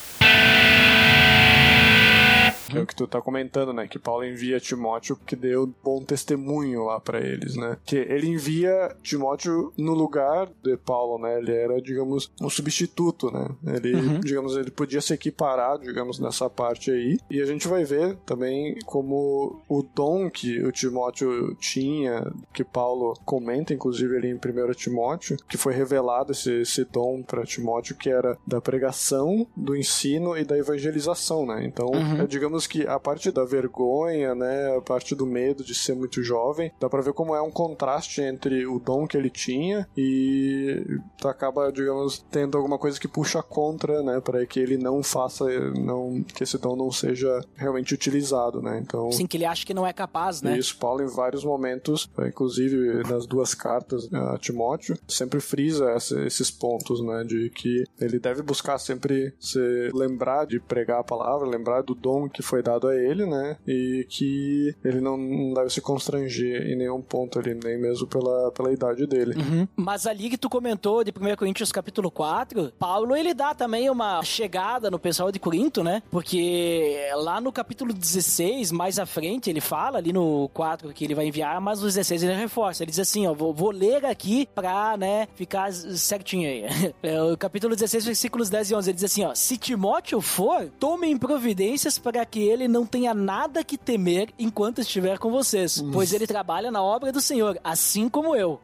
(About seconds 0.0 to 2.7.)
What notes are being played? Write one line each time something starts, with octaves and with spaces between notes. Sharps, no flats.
A3 B3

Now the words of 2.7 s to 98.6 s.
que é o que tu tá comentando, né, que Paulo envia Timóteo que deu bom testemunho lá para eles, né, que ele envia Timóteo no lugar de Paulo, né, ele era, digamos, um substituto, né, ele, uhum. digamos, ele podia se equiparar, digamos, nessa parte aí, e a gente vai ver também como o dom que o Timóteo tinha, que Paulo comenta, inclusive, ali em 1 Timóteo, que foi revelado esse, esse dom para Timóteo, que era da pregação, do ensino e da evangelização, né? Então, uhum. é, digamos que a parte da vergonha, né, a parte do medo de ser muito jovem, dá para ver como é um contraste entre o dom que ele tinha e acaba, digamos, tendo alguma coisa que puxa contra, né, para que ele não faça, não que esse dom não seja realmente utilizado, né? Então, sim, que ele acha que não é capaz, né? Isso, Paulo em vários momentos, inclusive nas duas cartas a Timóteo, sempre frisa essa, esses pontos, né, de que ele deve buscar sempre se lembrar de pregar a palavra, lembrar do dom que foi dado a ele, né, e que ele não, não deve se constranger em nenhum ponto ali, nem mesmo pela, pela idade dele. Uhum. Mas ali que tu comentou de 1 Coríntios capítulo 4, Paulo ele dá também uma chegada no pessoal de Corinto, né, porque lá no capítulo 16, mais à frente, ele fala ali no 4 que ele vai enviar, mas no 16 ele reforça, ele diz assim, ó, vou, vou ler aqui pra, né, ficar certinho aí. É, o capítulo 16, versículos 10 e 11. Ele diz assim, ó. Se Timóteo for, tomem providências para que ele não tenha nada que temer enquanto estiver com vocês. Pois ele trabalha na obra do Senhor, assim como eu.